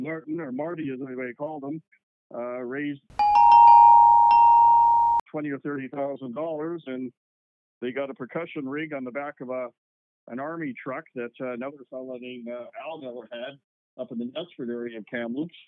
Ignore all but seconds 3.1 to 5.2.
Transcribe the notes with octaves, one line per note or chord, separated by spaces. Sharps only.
G#5
A#5
A#5
G#5
A#5